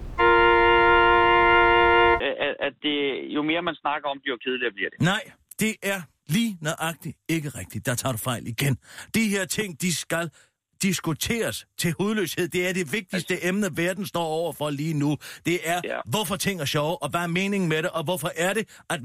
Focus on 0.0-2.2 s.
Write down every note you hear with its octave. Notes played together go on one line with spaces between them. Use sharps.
F4 A#4 F5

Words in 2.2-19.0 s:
at, at det, jo mere man snakker om, det, jo kedeligere bliver det. Nej, det er lige nøjagtigt ikke rigtigt. Der tager du fejl igen. De her ting, de skal diskuteres til hudløshed. Det er det vigtigste altså, emne, verden står over for lige nu. Det er, ja. Hvorfor ting er sjove, og hvad er meningen med det, og hvorfor er det, at